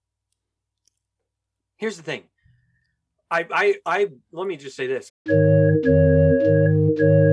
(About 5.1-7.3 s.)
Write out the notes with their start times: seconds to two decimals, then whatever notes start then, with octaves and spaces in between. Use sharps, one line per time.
5.28 G#2 D#3 C#5
5.85 F2 D#3 C#5
6.42 G#2 D#3
6.98 G#2 D#3 C#5